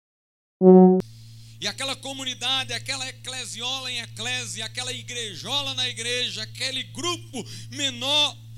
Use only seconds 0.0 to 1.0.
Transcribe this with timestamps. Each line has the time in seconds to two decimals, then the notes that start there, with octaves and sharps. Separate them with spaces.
0.62 F#3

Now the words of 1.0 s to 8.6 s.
E aquela comunidade, aquela eclesiola em eclésia, aquela igrejola na igreja, aquele grupo menor,